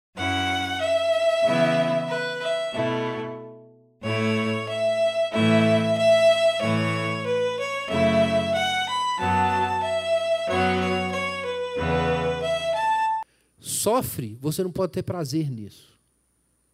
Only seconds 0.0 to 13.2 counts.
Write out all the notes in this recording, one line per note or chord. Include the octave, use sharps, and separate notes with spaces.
F#2 F#3 C#4 E4 F#5
E5
C#3 E3 B3 E4
B4
E5
B2 A3 E4
A2 A3 E4 C#5
E5
A2 E3 A3 E4 E5
E5
A2 E3 A3 E4 C#5
B4
C#5
F#2 C#3 A3 E4 E5
F#5
B5
F#2 F#3 B3 A5
E5
F#2 F#3 B3 C#5
C#5
C#5
B4
E2 C#3 E3 B3
E5
A5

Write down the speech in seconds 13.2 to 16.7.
sofre, você não pode ter prazer nisso.